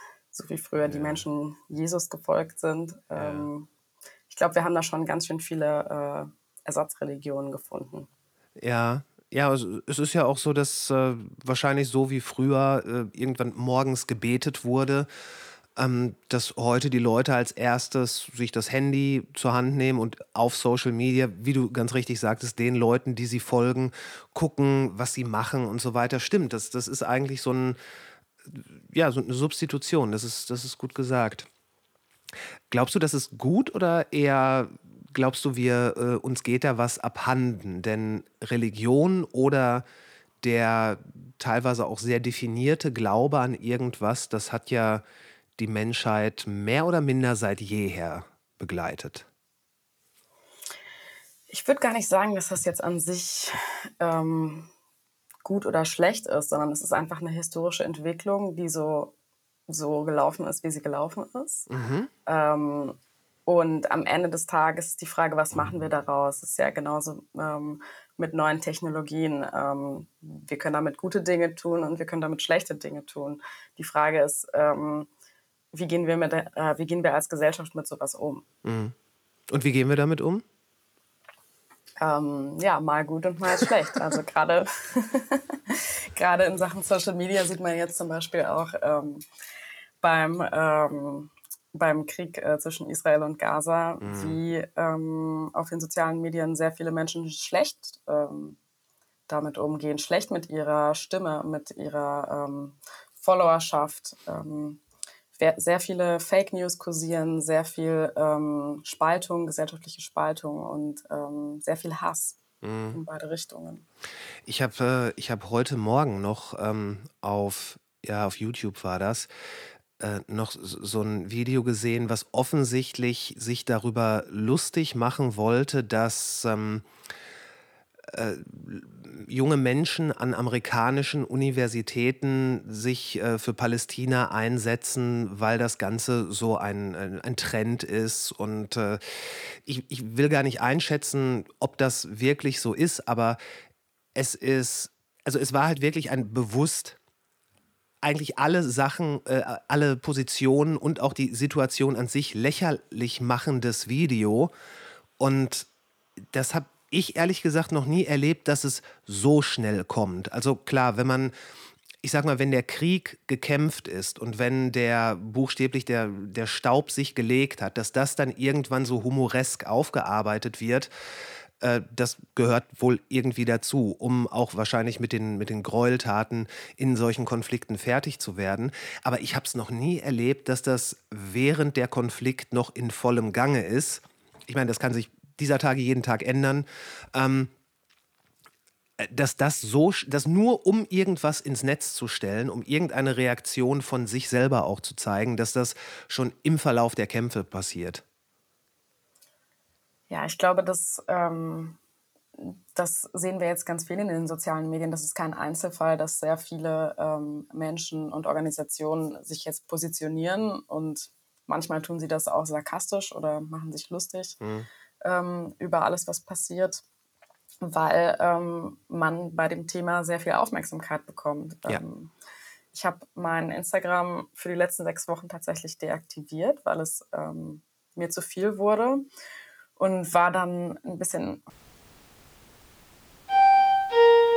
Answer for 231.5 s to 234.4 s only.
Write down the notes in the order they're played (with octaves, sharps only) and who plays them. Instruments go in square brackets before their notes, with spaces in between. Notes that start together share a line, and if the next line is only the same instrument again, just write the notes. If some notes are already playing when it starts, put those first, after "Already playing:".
[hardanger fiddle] G5
A#4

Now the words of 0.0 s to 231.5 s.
so wie früher ja. die Menschen Jesus gefolgt sind. Ähm, ja. Ich glaube, wir haben da schon ganz schön viele äh, Ersatzreligionen gefunden. Ja, ja, es ist ja auch so, dass äh, wahrscheinlich so wie früher äh, irgendwann morgens gebetet wurde, ähm, dass heute die Leute als erstes sich das Handy zur Hand nehmen und auf Social Media, wie du ganz richtig sagtest, den Leuten, die sie folgen, gucken, was sie machen und so weiter. Stimmt, das, das ist eigentlich so, ein, ja, so eine Substitution, das ist, das ist gut gesagt. Glaubst du, das ist gut oder eher glaubst du, wir, äh, uns geht da was abhanden? Denn Religion oder der teilweise auch sehr definierte Glaube an irgendwas, das hat ja die Menschheit mehr oder minder seit jeher begleitet. Ich würde gar nicht sagen, dass das jetzt an sich ähm, gut oder schlecht ist, sondern es ist einfach eine historische Entwicklung, die so, so gelaufen ist, wie sie gelaufen ist. Mhm. Ähm, und am Ende des Tages ist die Frage, was machen wir daraus? Das ist ja genauso ähm, mit neuen Technologien. Ähm, wir können damit gute Dinge tun und wir können damit schlechte Dinge tun. Die Frage ist, ähm, wie, gehen wir mit, äh, wie gehen wir als Gesellschaft mit sowas um? Mhm. Und wie gehen wir damit um? Ähm, ja, mal gut und mal schlecht. Also gerade gerade in Sachen Social Media sieht man jetzt zum Beispiel auch ähm, beim ähm, beim Krieg äh, zwischen Israel und Gaza, mhm. wie ähm, auf den sozialen Medien sehr viele Menschen schlecht ähm, damit umgehen, schlecht mit ihrer Stimme, mit ihrer ähm, Followerschaft. Ähm, sehr viele Fake News kursieren, sehr viel ähm, Spaltung, gesellschaftliche Spaltung und ähm, sehr viel Hass mhm. in beide Richtungen. Ich habe äh, hab heute Morgen noch auf, ja, auf YouTube war das, äh, noch so ein Video gesehen, was offensichtlich sich darüber lustig machen wollte, dass ähm, äh, junge Menschen an amerikanischen Universitäten sich äh, für Palästina einsetzen, weil das Ganze so ein, ein Trend ist. Und äh, ich, ich will gar nicht einschätzen, ob das wirklich so ist, aber es ist, also es war halt wirklich ein bewusst eigentlich alle Sachen, äh, alle Positionen und auch die Situation an sich lächerlich machendes Video. Und das habe ich ehrlich gesagt noch nie erlebt, dass es so schnell kommt. Also klar, wenn man, ich sag mal, wenn der Krieg gekämpft ist und wenn der buchstäblich der, der Staub sich gelegt hat, dass das dann irgendwann so humoresk aufgearbeitet wird, äh, das gehört wohl irgendwie dazu, um auch wahrscheinlich mit den, mit den Gräueltaten in solchen Konflikten fertig zu werden. Aber ich habe es noch nie erlebt, dass das während der Konflikt noch in vollem Gange ist. Ich meine, das kann sich dieser Tage jeden Tag ändern. Ähm, dass das so, dass nur um irgendwas ins Netz zu stellen, um irgendeine Reaktion von sich selber auch zu zeigen, dass das schon im Verlauf der Kämpfe passiert. Ja, ich glaube, dass ähm, das sehen wir jetzt ganz viel in den sozialen Medien. Das ist kein Einzelfall, dass sehr viele ähm, Menschen und Organisationen sich jetzt positionieren und manchmal tun sie das auch sarkastisch oder machen sich lustig mhm. ähm, über alles, was passiert, weil ähm, man bei dem Thema sehr viel Aufmerksamkeit bekommt. Ja. Ähm, ich habe mein Instagram für die letzten sechs Wochen tatsächlich deaktiviert, weil es ähm, mir zu viel wurde und war dann ein bisschen